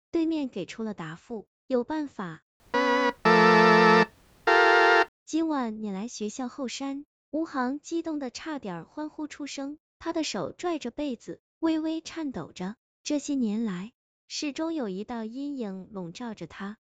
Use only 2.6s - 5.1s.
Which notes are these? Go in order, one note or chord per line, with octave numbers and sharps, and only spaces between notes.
B3 C#4 B4
F3 A3 A4 A#4 E5 D6
F4 G4 A4 A#4 F5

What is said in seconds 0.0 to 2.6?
对面给出了答复：“有办法，